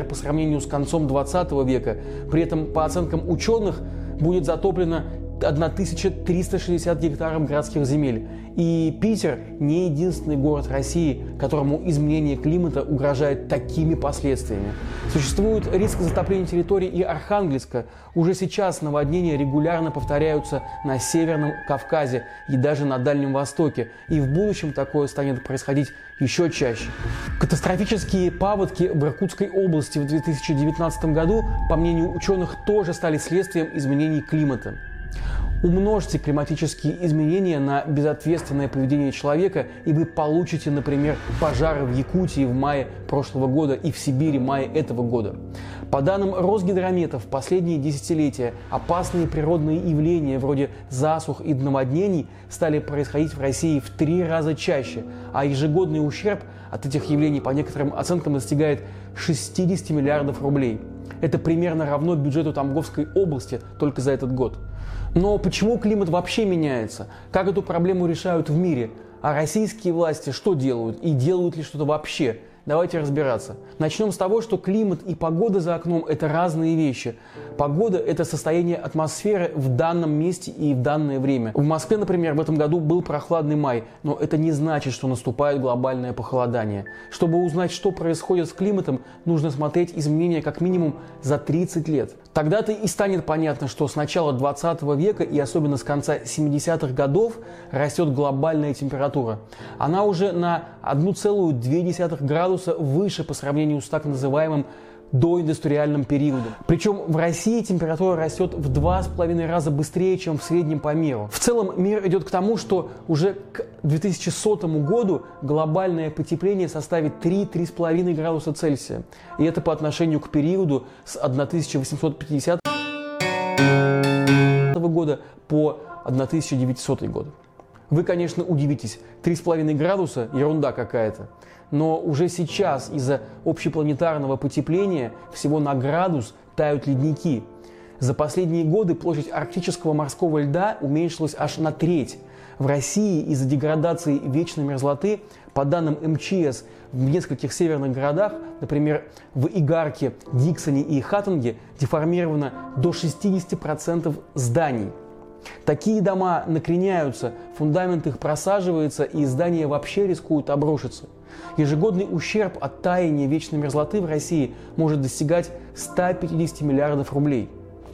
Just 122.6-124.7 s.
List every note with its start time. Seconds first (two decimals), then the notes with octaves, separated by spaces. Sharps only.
122.65 D4
123.20 F#3
123.58 C#3
124.03 A5
124.27 C#3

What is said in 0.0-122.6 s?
по сравнению с концом 20 века. При этом, по оценкам ученых, будет затоплено 1360 гектаров городских земель. И Питер не единственный город России, которому изменение климата угрожает такими последствиями. Существует риск затопления территории и Архангельска. Уже сейчас наводнения регулярно повторяются на Северном Кавказе и даже на Дальнем Востоке. И в будущем такое станет происходить еще чаще. Катастрофические паводки в Иркутской области в 2019 году, по мнению ученых, тоже стали следствием изменений климата. Умножьте климатические изменения на безответственное поведение человека, и вы получите, например, пожары в Якутии в мае прошлого года и в Сибири в мае этого года. По данным Росгидромета, в последние десятилетия опасные природные явления вроде засух и наводнений стали происходить в России в три раза чаще, а ежегодный ущерб от этих явлений по некоторым оценкам достигает 60 миллиардов рублей. Это примерно равно бюджету Тамбовской области только за этот год. Но почему климат вообще меняется? Как эту проблему решают в мире? А российские власти что делают? И делают ли что-то вообще? Давайте разбираться. Начнем с того, что климат и погода за окном– это разные вещи. Погода– это состояние атмосферы в данном месте и в данное время. В Москве, например, в этом году был прохладный май, но это не значит, что наступает глобальное похолодание. Чтобы узнать, что происходит с климатом, нужно смотреть изменения как минимум за 30 лет. Тогда-то и станет понятно, что с начала 20 века и особенно с конца 70-х годов растет глобальная температура. Она уже на 1,2 градуса градуса выше по сравнению с так называемым доиндустриальным периодом. Причем в России температура растет в два с половиной раза быстрее, чем в среднем по миру. В целом мир идет к тому, что уже к 2100 году глобальное потепление составит 3-3,5 градуса Цельсия. И это по отношению к периоду с 1850